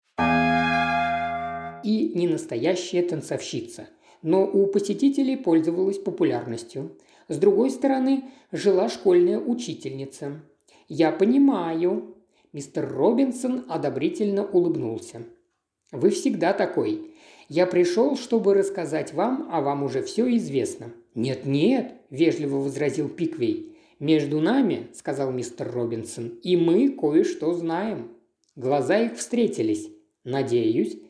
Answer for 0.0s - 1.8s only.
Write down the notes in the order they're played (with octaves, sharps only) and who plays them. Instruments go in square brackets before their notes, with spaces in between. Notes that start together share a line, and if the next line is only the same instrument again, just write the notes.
[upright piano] E2 [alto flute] F5 [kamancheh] G#5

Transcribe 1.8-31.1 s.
и не настоящая танцовщица. Но у посетителей пользовалась популярностью. С другой стороны, жила школьная учительница. «Я понимаю»,– мистер Робинсон одобрительно улыбнулся. «Вы всегда такой. Я пришел, чтобы рассказать вам, а вам уже все известно». «Нет-нет»,– вежливо возразил Пиквей. «Между нами»,– сказал мистер Робинсон,– «и мы кое-что знаем». Глаза их встретились. «Надеюсь»,–